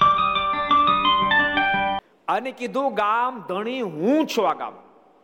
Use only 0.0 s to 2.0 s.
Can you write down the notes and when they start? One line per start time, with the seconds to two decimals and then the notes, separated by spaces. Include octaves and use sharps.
0.01 G3 D6
0.18 G3 D#6
0.35 G3 D6
0.53 D4
0.71 D4 D6
0.87 G3 D#6
1.05 D4 C6
1.22 G3
1.31 A5
1.39 D4
1.57 D4 G5
1.74 G3